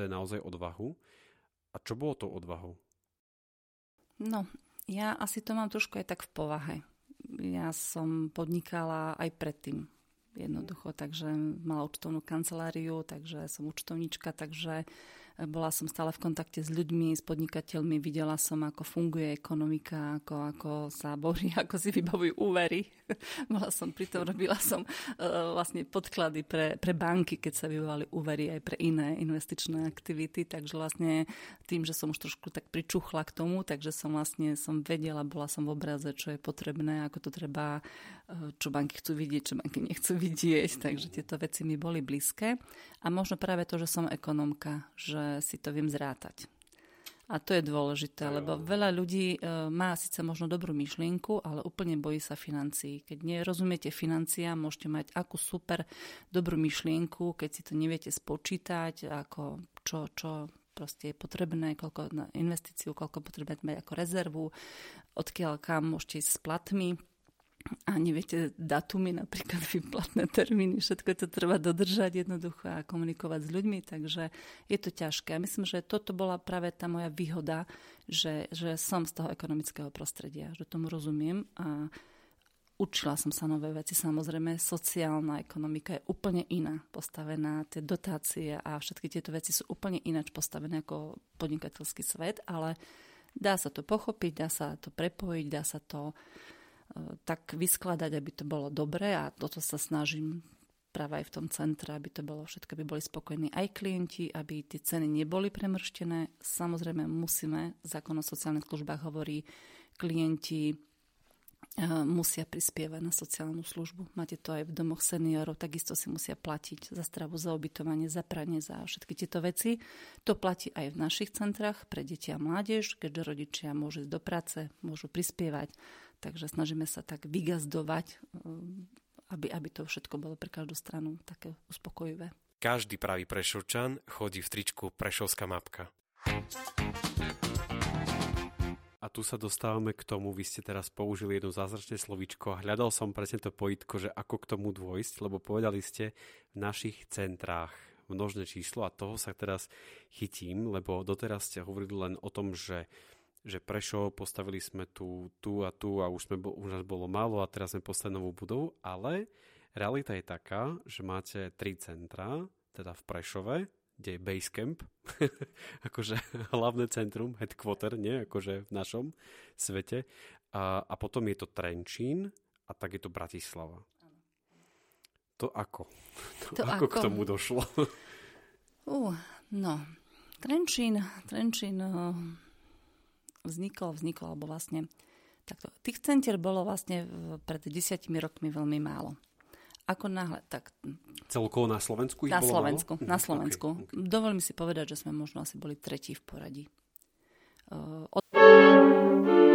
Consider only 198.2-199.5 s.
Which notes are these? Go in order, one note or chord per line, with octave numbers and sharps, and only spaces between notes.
G3 C#4 A4 C#5
D4 F4 A4